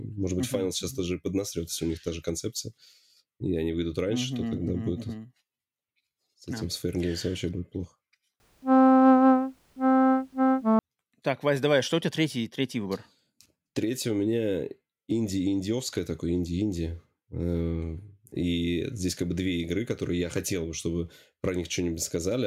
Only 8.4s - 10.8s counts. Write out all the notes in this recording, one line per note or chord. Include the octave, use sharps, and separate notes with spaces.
C4
C4
C4
A3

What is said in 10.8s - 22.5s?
Так, Вась, давай, что у тебя третий, третий выбор? Третье у меня инди-индиовская, такой инди-инди. Э, И здесь как бы две игры, которые я хотел бы, чтобы про них что-нибудь сказали.